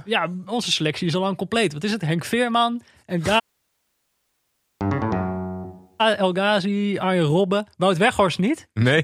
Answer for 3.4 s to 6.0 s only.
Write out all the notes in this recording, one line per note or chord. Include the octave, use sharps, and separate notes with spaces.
G2
C#3
A2
F#2